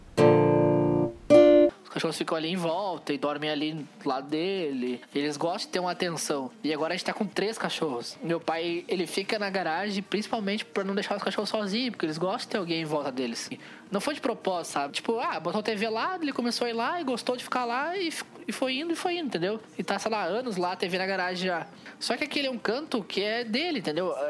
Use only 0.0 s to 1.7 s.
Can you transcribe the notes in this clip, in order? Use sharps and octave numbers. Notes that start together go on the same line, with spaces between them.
A#2 D3 F3
D4 F4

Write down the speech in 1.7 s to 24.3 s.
Os cachorros ficam ali em volta e dormem ali do lado dele. Eles gostam de ter uma atenção. E agora a gente tá com três cachorros. Meu pai, ele fica na garagem principalmente pra não deixar os cachorros sozinhos, porque eles gostam de ter alguém em volta deles. Não foi de propósito, sabe? Tipo, ah, botou a TV lá, ele começou a ir lá e gostou de ficar lá e, e foi indo e foi indo, entendeu? E tá, sei lá, anos lá, a TV na garagem já. Só que aquele é um canto que é dele, entendeu?